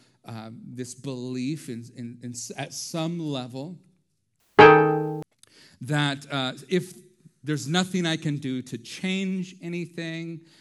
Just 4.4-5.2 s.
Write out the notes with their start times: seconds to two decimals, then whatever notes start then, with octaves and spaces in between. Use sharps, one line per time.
4.59 D#3 G#4 A4 G5